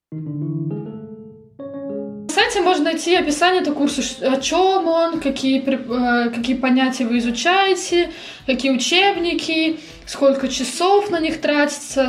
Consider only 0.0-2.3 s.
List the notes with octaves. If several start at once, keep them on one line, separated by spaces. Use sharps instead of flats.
D#3 D#4
D3 D4
E3 E4
G#3 G#4
A3 A4
C#4 C#5
C#4 C#5
G#3 G#4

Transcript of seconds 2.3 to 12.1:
сайте можно найти описание этого курса, о чем он, какие, э, какие понятия вы изучаете, какие учебники, сколько часов на них тратится,